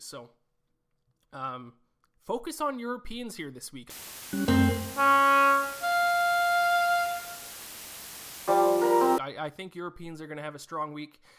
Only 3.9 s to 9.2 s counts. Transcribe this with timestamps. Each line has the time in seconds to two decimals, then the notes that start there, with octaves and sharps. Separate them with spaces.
4.33 G3 C#4 F#6
4.48 F#2 A3 C4 A#4
4.98 C#4
5.83 F5
8.48 F3 G3 D6
8.82 A#4 A#5 B5
9.01 C4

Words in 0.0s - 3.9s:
So, um, focus on Europeans here this week.